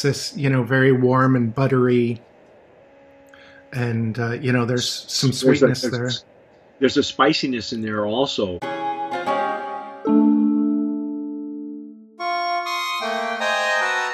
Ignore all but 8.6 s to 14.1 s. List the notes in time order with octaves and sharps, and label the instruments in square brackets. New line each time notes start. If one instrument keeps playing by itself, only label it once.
[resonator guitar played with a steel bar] E3 C#4 G#4
C4 F4 C5
G#3 C#4 G4
[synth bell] A3 D4 A4
[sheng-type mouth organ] F4 C#6
C6 C#6 D#6
A3 A#3 G5
C5 D#5 G5 G#5 A#5 D#6
F#4 B4 A5 A#5 E6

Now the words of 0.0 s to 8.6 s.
this, you know, very warm and buttery. And, uh, you know, there's some There's a- sweetness there. there's, there's a spiciness in there also.